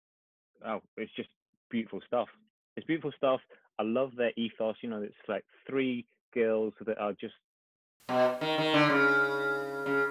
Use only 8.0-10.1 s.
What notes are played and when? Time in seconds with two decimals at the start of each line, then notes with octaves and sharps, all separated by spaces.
8.09 B2
8.41 D#3
8.58 D#3
8.74 D3
8.90 C#3
9.86 C#3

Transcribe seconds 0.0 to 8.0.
Oh, it's just beautiful stuff. It's beautiful stuff. I love their ethos. You know, it's like three girls that are just